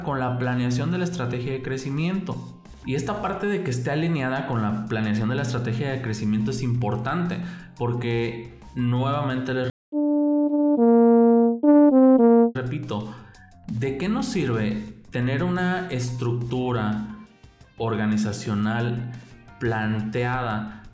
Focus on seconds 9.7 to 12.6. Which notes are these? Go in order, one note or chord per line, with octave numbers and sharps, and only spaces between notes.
D4
D4
A#3
D4
C4
A#3